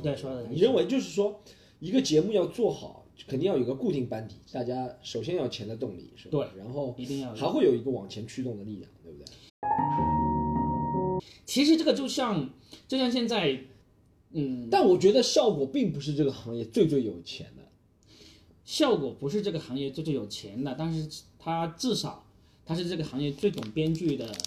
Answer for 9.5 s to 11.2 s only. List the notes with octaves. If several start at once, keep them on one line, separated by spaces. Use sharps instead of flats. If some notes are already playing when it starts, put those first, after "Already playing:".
G#5
A5
D3 A#5
D#2
F#3
A#3
D3 A#5
D#2
F#3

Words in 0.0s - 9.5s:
对说到底还是你认为就是说，一个节目要做好，肯定要有个固定班底，大家首先要钱的动力，是吧？对，然后一定要有还会有一个往前驱动的力量，对不对？